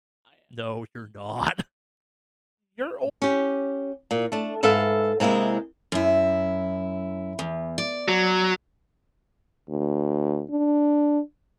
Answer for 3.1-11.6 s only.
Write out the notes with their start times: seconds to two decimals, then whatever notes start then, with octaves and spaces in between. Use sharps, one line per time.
3.22 C#4 G4
4.11 A#2
4.32 A3 D4
4.63 G#2 A4 B4 E5 F5
5.20 C3 G#3 A#3 E4 G#4
5.92 F#2 E4
7.39 E2
7.78 D5
8.08 F#3
9.69 D2
10.50 D4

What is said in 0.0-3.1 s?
No, you're not. You're old.